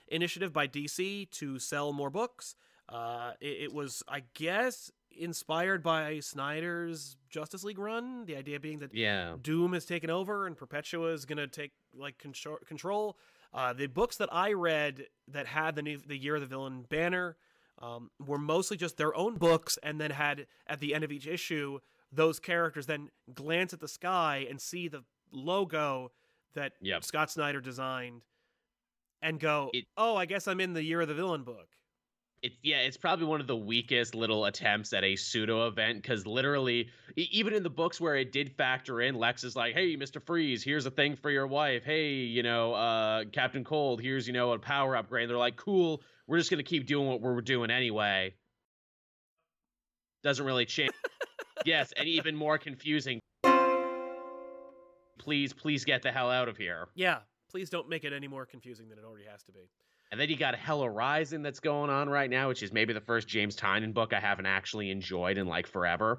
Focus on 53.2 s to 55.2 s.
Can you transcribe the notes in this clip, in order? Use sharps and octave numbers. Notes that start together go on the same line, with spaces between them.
C4 C#4 F4 C5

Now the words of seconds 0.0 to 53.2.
initiative by DC to sell more books. Uh, it, it was, I guess, inspired by Snyder's Justice League run. The idea being that Yeah. Doom has taken over and Perpetua is going to take like control. control. Uh, the books that I read that had the new, the Year of the Villain banner um, were mostly just their own books, and then had at the end of each issue those characters then glance at the sky and see the logo that Yep. Scott Snyder designed, and go, It- "Oh, I guess I'm in the Year of the Villain book." It's yeah, it's probably one of the weakest little attempts at a pseudo event because literally, e- even in the books where it did factor in, Lex is like, "Hey, Mister Freeze, here's a thing for your wife. Hey, you know, uh, Captain Cold, here's you know a power upgrade." And they're like, "Cool, we're just gonna keep doing what we're doing anyway." Doesn't really change. yes, and even more confusing.